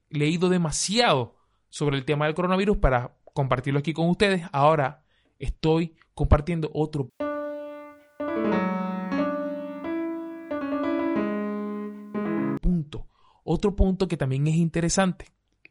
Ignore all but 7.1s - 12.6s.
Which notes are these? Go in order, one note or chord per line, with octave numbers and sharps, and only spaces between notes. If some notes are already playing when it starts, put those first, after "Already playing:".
D4
D4
E4
A3
G#3
F#3
C#4
D4
E4
D4
C#4
D4
E4
E4
G#3
G#3
E3
C#3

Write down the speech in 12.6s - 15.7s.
punto, otro punto que también es interesante.